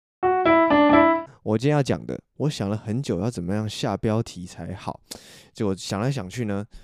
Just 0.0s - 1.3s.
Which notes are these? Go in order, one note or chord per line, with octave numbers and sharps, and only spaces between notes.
F#4
E4
D4
D4
E4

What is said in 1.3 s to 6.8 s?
我今天要讲的，我想了很久要怎么样下标题才好，结果想来想去呢，